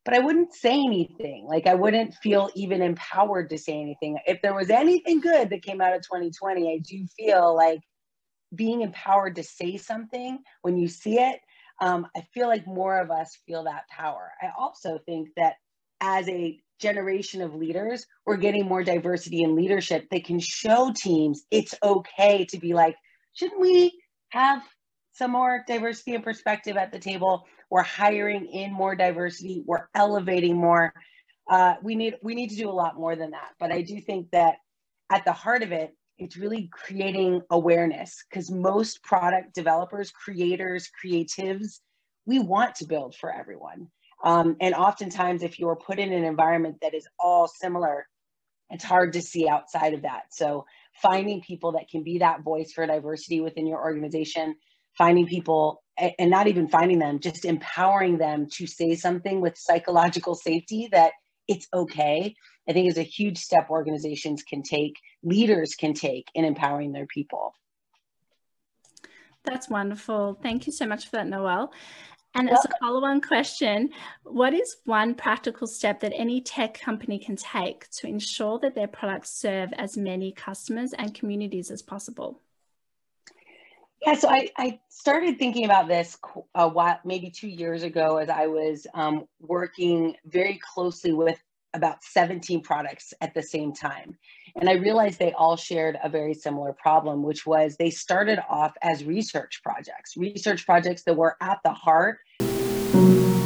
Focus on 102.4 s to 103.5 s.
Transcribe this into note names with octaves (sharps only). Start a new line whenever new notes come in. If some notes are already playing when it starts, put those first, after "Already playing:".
Already playing: B2 G#3 B3 E4 G4
C3 F3 F#3 A#3